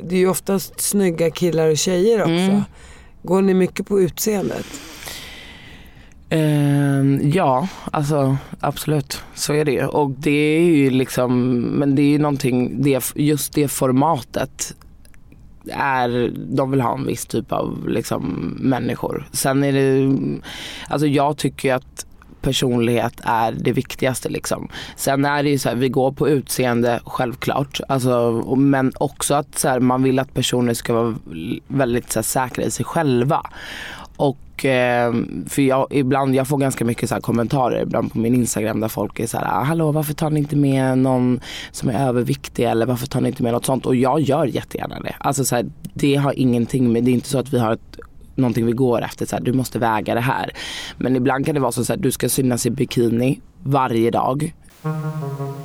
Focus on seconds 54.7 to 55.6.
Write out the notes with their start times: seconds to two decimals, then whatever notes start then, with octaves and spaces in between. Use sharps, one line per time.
54.85 D#3
55.03 D#3
55.21 C#3
55.39 C#3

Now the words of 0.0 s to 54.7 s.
Det är ju oftast snygga killar och tjejer också. Mm. Går ni mycket på utseendet? Ehm, ja, alltså absolut. Så är det ju. Och det är ju liksom, men det är ju någonting, det, just det formatet är, de vill ha en viss typ av liksom, människor. Sen är det, alltså jag tycker att personlighet är det viktigaste liksom. Sen är det ju så här, vi går på utseende självklart. Alltså, men också att så här, man vill att personer ska vara väldigt så här, säkra i sig själva. Och eh, för jag, ibland, jag får ganska mycket så här kommentarer ibland på min Instagram där folk är så här, ah, hallå varför tar ni inte med någon som är överviktig eller varför tar ni inte med något sånt? Och jag gör jättegärna det. Alltså så här, det har ingenting med, det är inte så att vi har ett någonting vi går efter, så här, du måste väga det här. Men ibland kan det vara så att du ska synas i bikini varje dag.